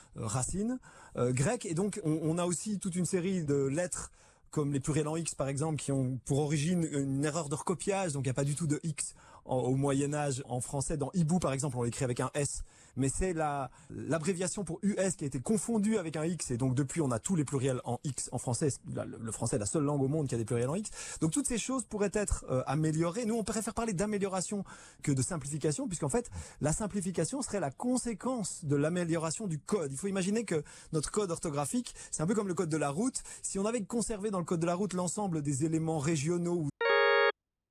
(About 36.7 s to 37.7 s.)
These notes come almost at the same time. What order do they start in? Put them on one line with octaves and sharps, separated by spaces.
A#4 C#5 G#4